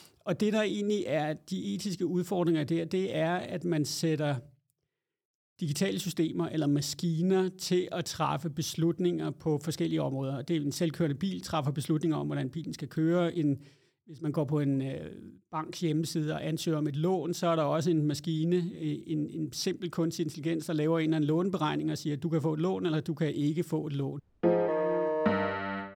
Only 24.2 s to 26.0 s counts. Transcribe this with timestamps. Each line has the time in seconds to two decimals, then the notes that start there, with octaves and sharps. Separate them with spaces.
24.43 G#2 F3
24.68 D#3
25.26 G2